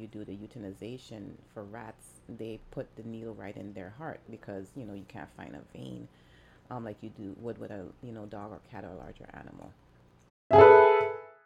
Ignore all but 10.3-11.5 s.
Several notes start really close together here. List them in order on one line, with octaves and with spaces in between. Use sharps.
E5 G#4 G#5 A4 B4